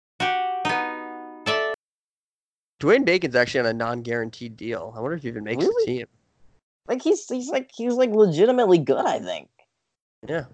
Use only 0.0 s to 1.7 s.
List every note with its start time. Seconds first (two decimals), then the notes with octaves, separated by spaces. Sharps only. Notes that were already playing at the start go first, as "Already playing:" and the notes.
0.20 F#4 G4
0.65 B3 D#4
1.46 A4 D5 E5